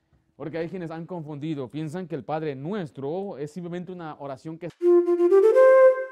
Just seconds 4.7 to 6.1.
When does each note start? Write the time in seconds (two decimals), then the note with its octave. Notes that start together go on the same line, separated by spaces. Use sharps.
4.82 F4
5.06 F4
5.18 F4
5.30 G4
5.42 A4
5.54 C5